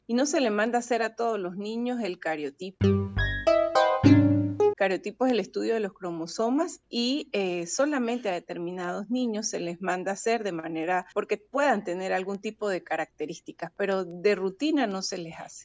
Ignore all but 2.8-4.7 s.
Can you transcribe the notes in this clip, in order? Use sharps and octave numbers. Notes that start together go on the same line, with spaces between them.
G2 G3
G1 G#6 A#6
E4 D#5 E5
B4 C5 D#5 F#5 G5 C6
G#2 C3 D#3 F#3 C#4 D4
G#4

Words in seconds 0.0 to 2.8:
Y no se le manda a hacer a todos los niños el cariotipo.